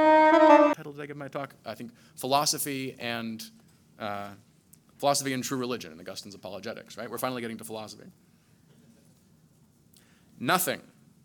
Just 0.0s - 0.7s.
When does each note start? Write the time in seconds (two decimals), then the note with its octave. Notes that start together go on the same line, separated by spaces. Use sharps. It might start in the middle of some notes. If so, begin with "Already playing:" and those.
Already playing: D#4
0.32 E4
0.39 D#4
0.49 D4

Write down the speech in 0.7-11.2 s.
title did I give my talk? I think Philosophy and uh, Philosophy and True Religion in Augustine's Apologetics, right? We're finally getting to philosophy. Nothing,